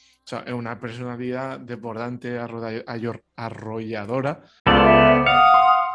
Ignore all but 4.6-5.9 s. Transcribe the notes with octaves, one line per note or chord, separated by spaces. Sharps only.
C#2 B3 F4 A4 C5 D5
E5
F5 F#5 D#6 C#7
C6